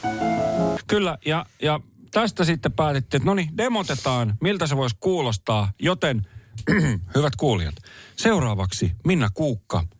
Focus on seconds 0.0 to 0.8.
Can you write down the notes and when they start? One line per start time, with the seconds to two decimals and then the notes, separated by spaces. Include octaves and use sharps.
0.03 A2 F#5
0.21 E3 A3 F5
0.37 A2 E5
0.54 F3 G#3 C#4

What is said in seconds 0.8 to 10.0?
Kyllä, ja, ja tästä sitten päätettiin, että no niin, demotetaan, miltä se voisi kuulostaa, joten hyvät kuulijat, seuraavaksi Minna Kuukka